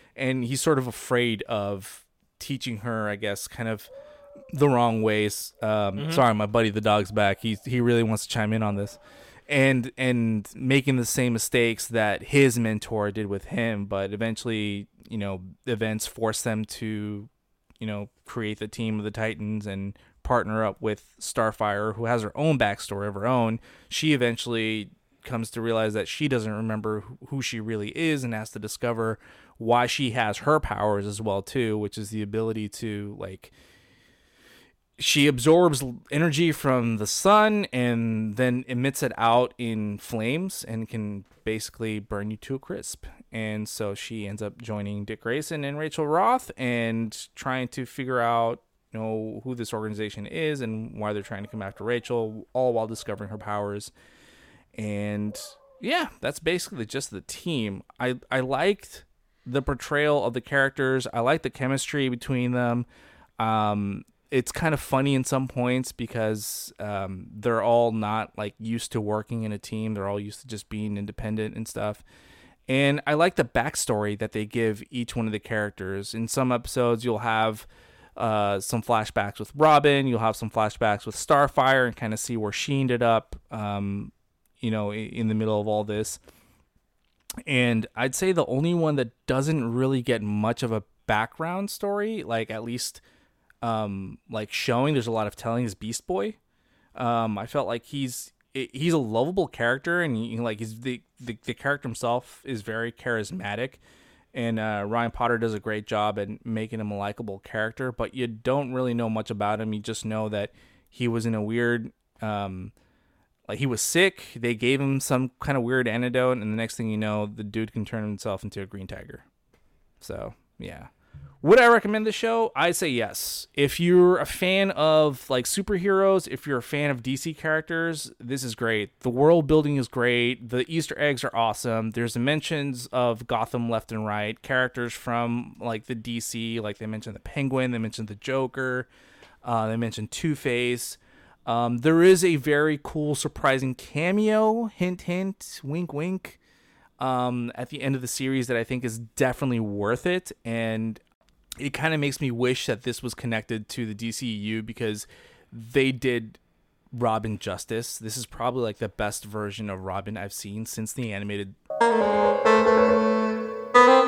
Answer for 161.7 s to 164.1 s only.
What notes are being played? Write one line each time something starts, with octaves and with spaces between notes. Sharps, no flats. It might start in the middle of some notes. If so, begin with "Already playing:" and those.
Already playing: C#5 D#5 F#5
A#3
A3
G#3 C5 D5
C5
B4 C#5
A3 A#4 C5
A#4
A3 A4 B4
B4 C#5
B4 C#5
B3 A#4 C5
C4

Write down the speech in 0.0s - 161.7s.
and he's sort of afraid of teaching her, I guess, kind of the wrong ways. Um, Mhm. Sorry, my buddy the dog's back. He he really wants to chime in on this, and and making the same mistakes that his mentor did with him. But eventually, you know, events force them to, you know, create the team of the Titans and partner up with Starfire, who has her own backstory of her own. She eventually comes to realize that she doesn't remember who- she really is and has to discover why she has her powers as well too which is the ability to like she absorbs energy from the sun and then emits it out in flames and can basically burn you to a crisp. And so she ends up joining Dick Grayson and Rachel Roth and trying to figure out know who this organization is and why they're trying to come after Rachel, all while discovering her powers. And yeah, that's basically just the team. I I liked the portrayal of the characters. I like the chemistry between them. Um, it's kind of funny in some points because um, they're all not like used to working in a team. They're all used to just being independent and stuff. And I like the backstory that they give each one of the characters. In some episodes, you'll have uh, some flashbacks with Robin. You'll have some flashbacks with Starfire and kind of see where she ended up. Um, you know, in the middle of all this. And I'd say the only one that doesn't really get much of a background story, like at least um like showing there's a lot of telling is Beast Boy. Um I felt like he's he's a lovable character and he, like he's the, the the character himself is very charismatic and uh, Ryan Potter does a great job at making him a likable character, but you don't really know much about him. You just know that he was in a weird um like he was sick. They gave him some kind of weird antidote, and the next thing you know, the dude can turn himself into a green tiger. So yeah. Would I recommend the show? I'd say yes. If you're a fan of like superheroes, if you're a fan of DC characters, this is great. The world building is great. The Easter eggs are awesome. There's mentions of Gotham left and right. Characters from like the DC, like they mentioned the Penguin, they mentioned the Joker, uh, they mentioned Two Face. Um, there is a very cool, surprising cameo, hint, hint, wink, wink, um, at the end of the series that I think is definitely worth it. And it kind of makes me wish that this was connected to the DCEU because they did Robin justice. This is probably like the best version of Robin I've seen since the animated